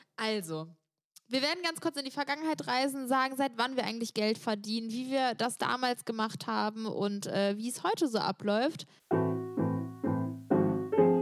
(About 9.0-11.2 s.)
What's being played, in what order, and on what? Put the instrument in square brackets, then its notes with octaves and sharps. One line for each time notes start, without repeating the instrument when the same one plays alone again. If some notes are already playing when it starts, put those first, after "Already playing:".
[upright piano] A2 E3 A3 C4 F#4
A2 E3 A3 C4
A2 E3 A3 C4
G#1 G#2 F3 A3 C4 F#4
A4
F3 A3 C4 G#4